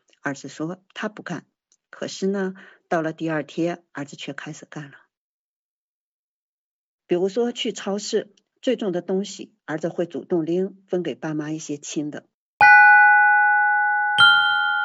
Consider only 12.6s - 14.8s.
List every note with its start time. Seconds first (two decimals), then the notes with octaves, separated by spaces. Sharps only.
12.61 G#5 F#6 B6
14.18 F6 G7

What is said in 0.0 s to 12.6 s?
儿子说他不干。可是呢，到了第二天，儿子却开始干了。比如说去超市，最重的东西，儿子会主动拎，分给爸妈一些轻的。